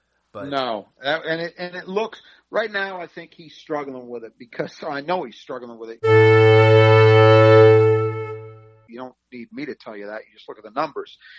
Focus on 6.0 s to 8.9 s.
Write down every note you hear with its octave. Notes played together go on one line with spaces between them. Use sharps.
A2 A4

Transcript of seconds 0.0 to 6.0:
But no, and it and it looks right now. I think he's struggling with it because I know he's struggling with it.